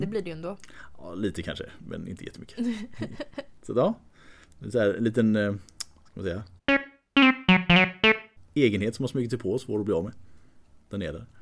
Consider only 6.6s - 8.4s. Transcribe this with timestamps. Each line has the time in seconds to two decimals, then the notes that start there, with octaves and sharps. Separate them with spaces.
6.68 C#4
7.17 C#4
7.22 C4
7.48 F#3
7.70 F3
7.76 F#3
8.04 A3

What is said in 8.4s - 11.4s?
egenhet som har smugit sig på oss, svår att bli av med. Den är där.